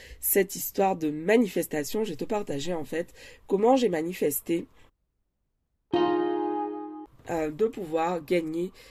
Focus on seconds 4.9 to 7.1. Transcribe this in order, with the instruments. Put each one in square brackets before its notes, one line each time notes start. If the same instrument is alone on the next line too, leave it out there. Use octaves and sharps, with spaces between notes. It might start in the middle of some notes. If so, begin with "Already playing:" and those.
[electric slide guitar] D#4 A#5 [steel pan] F4 [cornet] G#4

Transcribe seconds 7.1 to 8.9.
euh, de pouvoir gagner